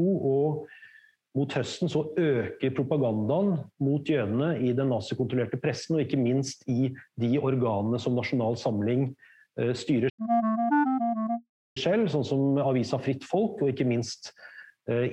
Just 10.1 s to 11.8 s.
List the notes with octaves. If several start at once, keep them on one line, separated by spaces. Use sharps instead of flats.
A3
A#3
A3
A#3
D4
C4
A#3
A3
A#3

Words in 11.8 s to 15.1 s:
selv, sånn som avisa Fritt Folk, og ikke minst eh,